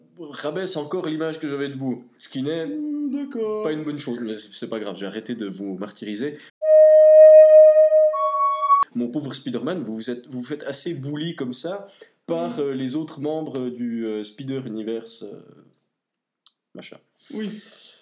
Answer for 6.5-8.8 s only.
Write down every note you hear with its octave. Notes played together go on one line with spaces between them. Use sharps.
D#5
C#6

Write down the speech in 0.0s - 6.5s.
rabaisse encore l'image que j'avais de vous. Ce qui n'est D'accord. pas une bonne chose, mais c'est pas grave, j'ai arrêté de vous martyriser.